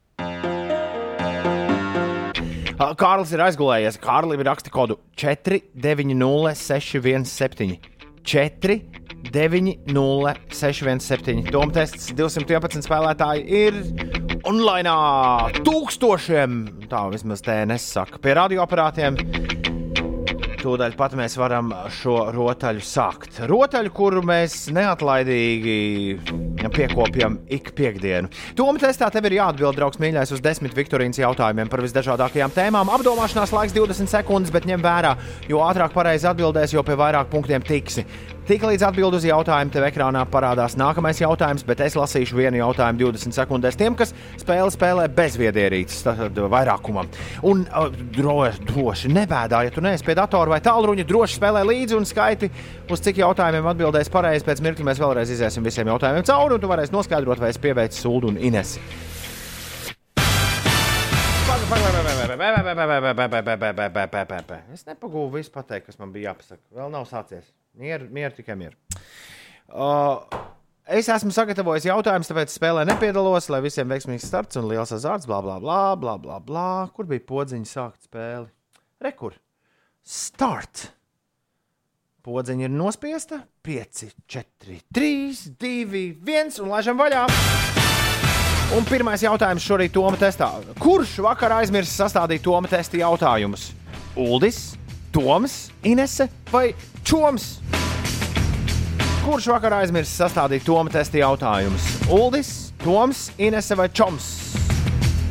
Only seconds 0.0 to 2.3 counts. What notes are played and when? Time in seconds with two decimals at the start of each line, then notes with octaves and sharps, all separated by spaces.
0.19 F2
0.43 F3
0.70 D#4
0.94 A#3
1.19 F2
1.45 F3
1.69 G2
1.95 F3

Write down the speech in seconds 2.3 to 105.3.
Uh, Kārlis ir aizgulējies. Kārlim ir raksta kodu 4906117. 4, 9, 0, 6, 1, 7. Doma tests 211 spēlētāji ir online. Tūkstošiem, tā vismaz TNS saka, pie radioaparātiem. Tūdaļ pat mēs varam šo rotaļu sākt. Rotaļu, kuru mēs neatlaidīgi piekopjam ik piekdienu. Toma testā tev ir jāatbild, draugs, mīļais, uz desmit Viktorīnas jautājumiem par visdažādākajām tēmām. Apdomāšanās laiks 20 sekundes, bet ņem vērā, jo ātrāk pareizi atbildēs, jo pie vairāk punktiem tiksi. Tiklīdz atbild uz jautājumu, tev ekrānā parādās nākamais jautājums, bet es lasīšu vienu jautājumu 20 sekundēs tiem, kas spēle spēlē bez viedierīces, tad vairākumam. Un uh, droši, nebēdā, ja tu neesi pie datora vai tālruņa, droši spēlē līdzi un skaiti, uz cik jautājumiem atbildēs pareizi. Pēc mirkļa mēs vēlreiz iziesim visiem jautājumiem cauri, un tu varēsi noskaidrot, vai es pieveicu Sulu un Inesi. Es nepagūvu visu pateikt, kas man bija jāpasaka. Vēl nav sācies. Mieru, mieru tikai mieru. Uh, es esmu sagatavojis jautājumus, tāpēc spēlē nepiedalos, lai visiem veiksmīgs starts un liels azarts, bla, bla, bla, bla, bla, bla. Kur bija podziņa sākt spēli? Rekur. Start! Podziņa ir nospiesta. 5, 4, 3, 2, 1 un laižam vaļā! Un pirmais jautājums šorīt Toma testā. Kurš vakar aizmirsa sastādīt Toma testa jautājumus? Uldis, Toms, Inese vai Čoms? Kurš vakar aizmirsa sastādīt Toma testa jautājumus? Uldis, Toms, Inese vai Čoms?